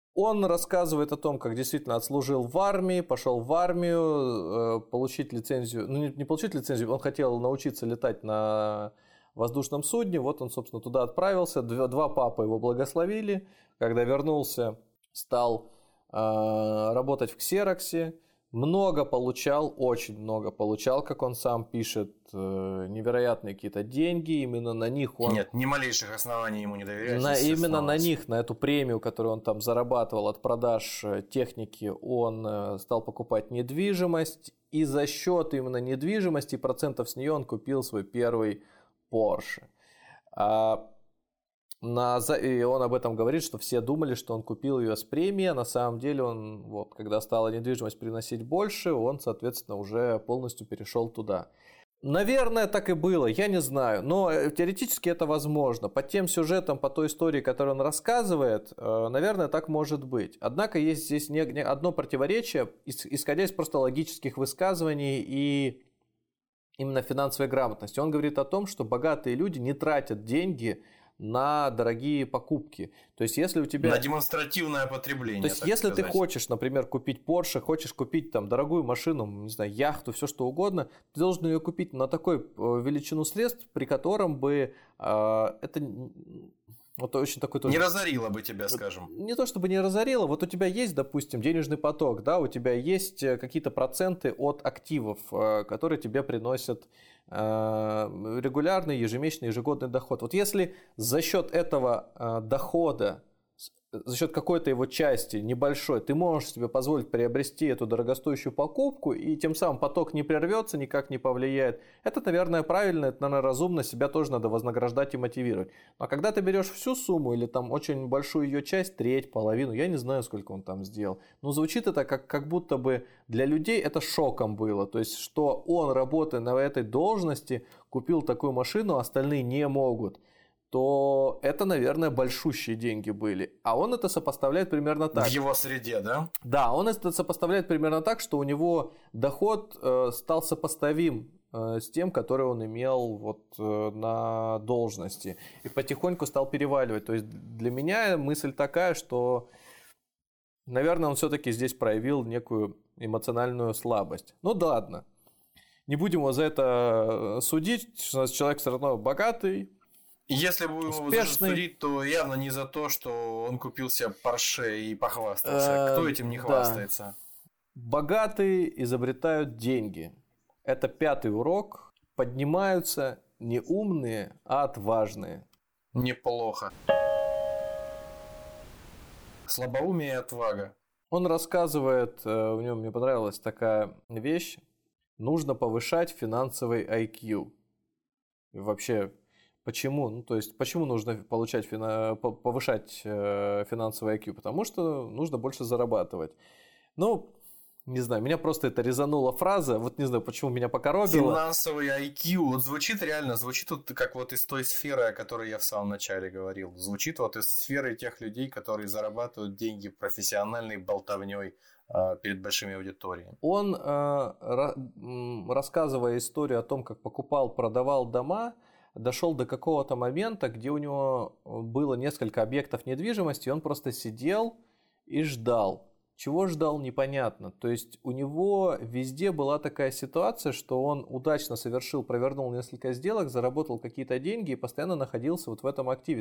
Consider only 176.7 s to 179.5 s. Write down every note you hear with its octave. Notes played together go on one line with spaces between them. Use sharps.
C#5 D#5 G#5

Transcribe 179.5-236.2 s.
Слабоумие и отвага. Он рассказывает, э, в нем мне понравилась такая вещь. нужно повышать финансовый IQ. И вообще, почему? Ну, то есть, почему нужно получать, повышать э, финансовый IQ? Потому что нужно больше зарабатывать. Ну, не знаю, меня просто это резанула фраза, вот не знаю, почему меня покоробило. Финансовый IQ, вот звучит реально, звучит вот как вот из той сферы, о которой я в самом начале говорил. Звучит вот из сферы тех людей, которые зарабатывают деньги профессиональной болтовней э, перед большими аудиториями. Он, э, рассказывая историю о том, как покупал, продавал дома, дошел до какого-то момента, где у него было несколько объектов недвижимости, и он просто сидел и ждал чего ждал, непонятно. То есть у него везде была такая ситуация, что он удачно совершил, провернул несколько сделок, заработал какие-то деньги и постоянно находился вот в этом активе.